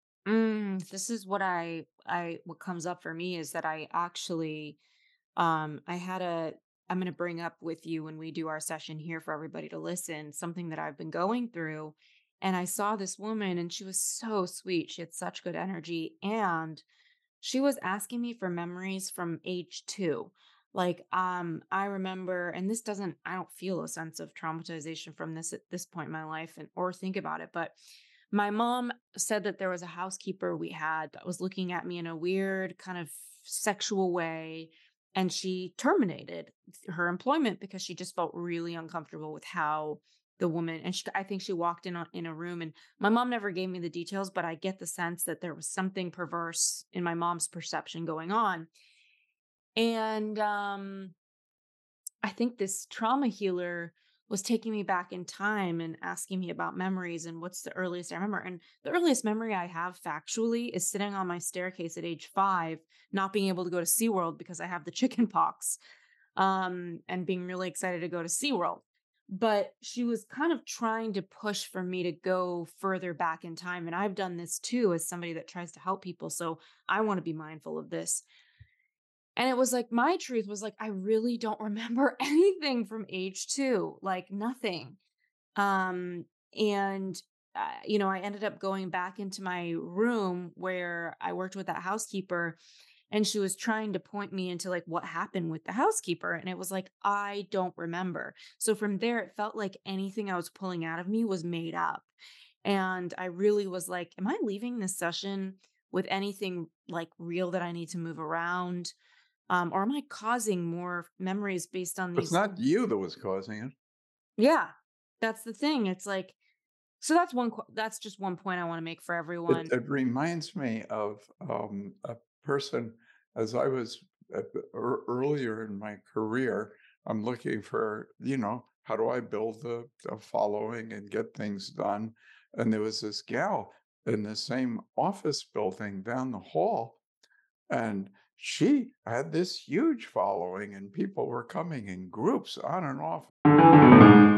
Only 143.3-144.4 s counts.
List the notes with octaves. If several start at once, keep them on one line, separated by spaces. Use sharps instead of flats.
D3
E3
D3
B2
A2
G#2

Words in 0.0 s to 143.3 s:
Mm, this is what I I what comes up for me is that I actually um I had a I'm going to bring up with you when we do our session here for everybody to listen something that I've been going through and I saw this woman and she was so sweet. She had such good energy and she was asking me for memories from age 2. Like um I remember and this doesn't I don't feel a sense of traumatization from this at this point in my life and or think about it, but my mom said that there was a housekeeper we had that was looking at me in a weird kind of sexual way and she terminated her employment because she just felt really uncomfortable with how the woman and she, i think she walked in in a room and my mom never gave me the details but i get the sense that there was something perverse in my mom's perception going on and um i think this trauma healer was taking me back in time and asking me about memories and what's the earliest I remember. And the earliest memory I have factually is sitting on my staircase at age five, not being able to go to SeaWorld because I have the chicken pox um, and being really excited to go to SeaWorld but she was kind of trying to push for me to go further back in time. And I've done this too as somebody that tries to help people. So I want to be mindful of this. And it was like my truth was like, I really don't remember anything from age two, like nothing. Um, and uh, you know, I ended up going back into my room where I worked with that housekeeper and she was trying to point me into like what happened with the housekeeper and it was like i don't remember. So from there it felt like anything i was pulling out of me was made up. And i really was like am i leaving this session with anything like real that i need to move around? Um, or am i causing more memories based on these it's not you that was causing it. Yeah that's the thing it's like so that's one that's just one point i want to make for everyone. it, it reminds me of um, a person as I was earlier in my career. I'm looking for, you know, how do I build a, a following and get things done? And there was this gal in the same office building down the hall. And she had this huge following, and people were coming in groups on and off,